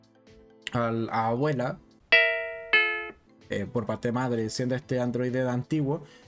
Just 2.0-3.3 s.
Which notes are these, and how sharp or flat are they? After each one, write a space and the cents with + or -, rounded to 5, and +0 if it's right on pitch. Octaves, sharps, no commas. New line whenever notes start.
A#4 +0 E5 +0
F4 -25 A4 -35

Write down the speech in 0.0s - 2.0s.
a, abuela